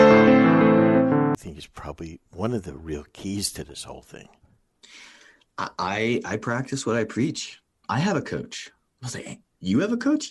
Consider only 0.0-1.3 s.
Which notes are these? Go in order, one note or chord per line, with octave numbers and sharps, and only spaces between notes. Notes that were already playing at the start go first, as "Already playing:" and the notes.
Already playing: D3 A3 A4 C5
A2
C4
E3
A3
A2
C4
D3